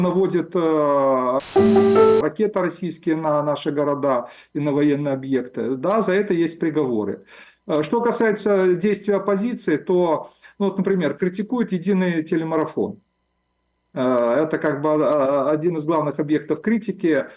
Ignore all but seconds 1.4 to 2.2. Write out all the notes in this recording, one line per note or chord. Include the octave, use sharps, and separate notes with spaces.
A2 G3 G4
G4
A4